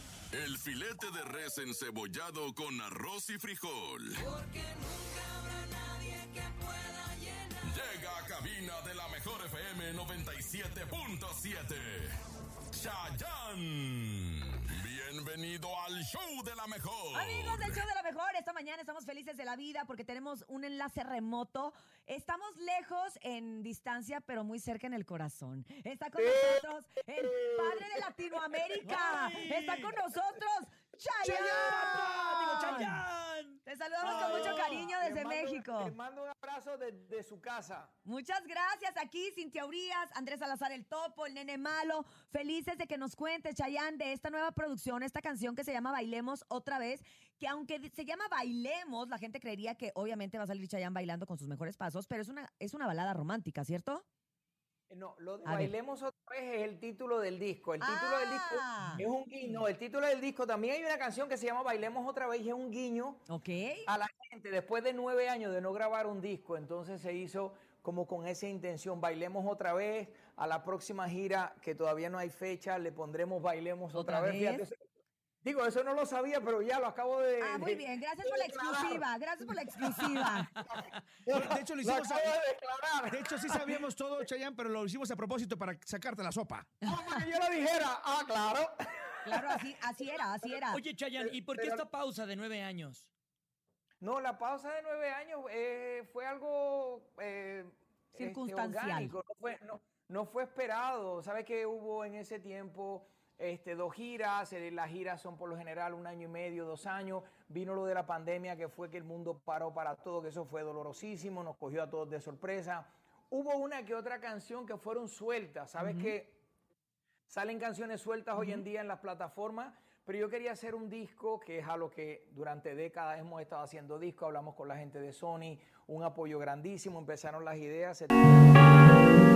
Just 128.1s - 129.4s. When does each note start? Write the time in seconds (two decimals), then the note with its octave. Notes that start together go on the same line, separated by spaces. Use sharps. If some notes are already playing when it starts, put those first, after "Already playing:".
Already playing: A#3 C#4 F#4 C#5
128.23 D3
128.55 D3 A#3 C#4 G4 C#5
128.85 E3
129.16 F#3